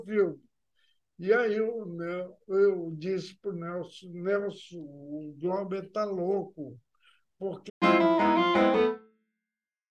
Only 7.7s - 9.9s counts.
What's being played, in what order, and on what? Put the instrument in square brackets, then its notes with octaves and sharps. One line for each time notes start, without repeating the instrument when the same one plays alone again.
[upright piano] F3 G#3 C4 E4 [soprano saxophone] F4
[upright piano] F3 [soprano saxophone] E4
[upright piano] G#3 B3 E4 [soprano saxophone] D#4
[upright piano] F3 [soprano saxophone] F4
[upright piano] G#3 B3 E4 [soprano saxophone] C4
[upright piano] A3 [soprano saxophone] B3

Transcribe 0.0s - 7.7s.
filme. E aí eu, eu disse para o Nelson, Nelson, o Glauber está louco, porque